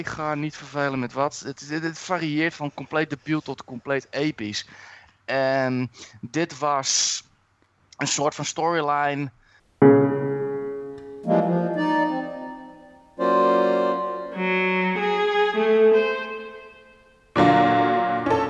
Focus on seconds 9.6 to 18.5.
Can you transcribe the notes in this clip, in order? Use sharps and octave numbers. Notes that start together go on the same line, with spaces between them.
C#3
E3 F3 G3 G#3 A#3
F3
D#4 D5
C4
F#3 A#3 C#4 F4 C5 D5
F#3
G#4
A3
C5
A#2 D3 F#3 F4
C#4 A4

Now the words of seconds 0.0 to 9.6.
Ik ga niet vervelen met wat. Het, het, het varieert van compleet debiel tot compleet episch. En dit was een soort van storyline